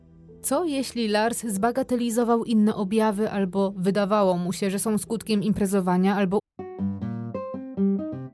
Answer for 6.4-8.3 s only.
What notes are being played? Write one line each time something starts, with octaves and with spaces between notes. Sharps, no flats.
F#4
G2
A#2
C5
C4
G3
D#4
C3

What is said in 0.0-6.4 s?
Co jeśli Lars zbagatelizował inne objawy albo wydawało mu się, że są skutkiem imprezowania albo